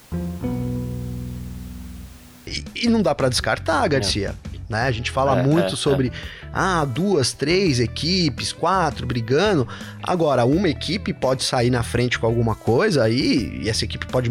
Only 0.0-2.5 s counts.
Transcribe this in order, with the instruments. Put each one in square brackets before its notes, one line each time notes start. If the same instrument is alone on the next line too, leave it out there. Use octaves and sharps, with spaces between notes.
[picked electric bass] E2 F3
E1 B1 B3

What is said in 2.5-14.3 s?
E, e não dá para descartar, Garcia. É né? A gente fala é, muito é, sobre é. Ah, duas, três equipes, quatro brigando. Agora, uma equipe pode sair na frente com alguma coisa aí, e essa equipe pode